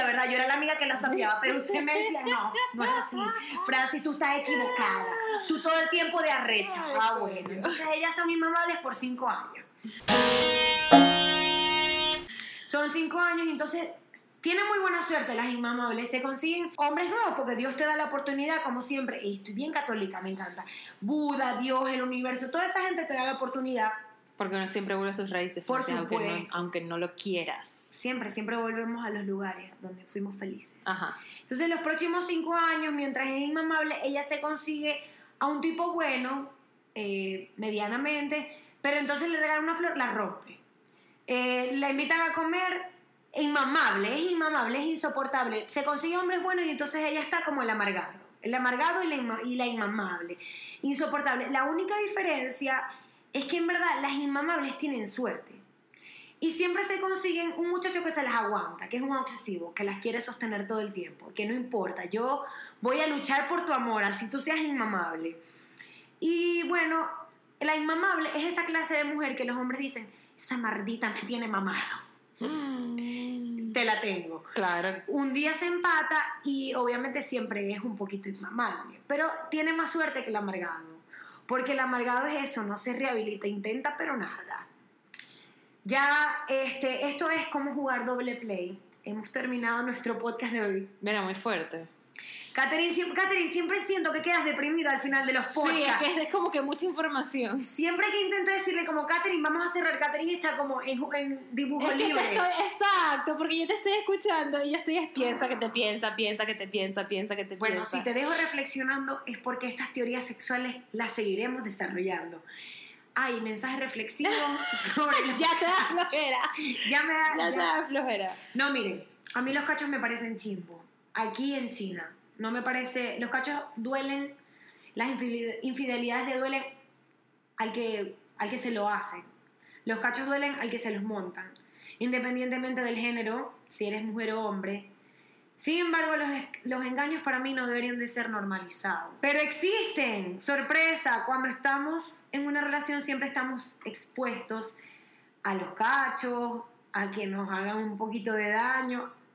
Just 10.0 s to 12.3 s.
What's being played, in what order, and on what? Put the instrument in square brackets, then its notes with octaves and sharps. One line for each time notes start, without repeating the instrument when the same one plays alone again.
[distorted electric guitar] D#2 [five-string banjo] G#3 A#3 B3
[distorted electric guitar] D#4
[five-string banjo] F3 C#4 F5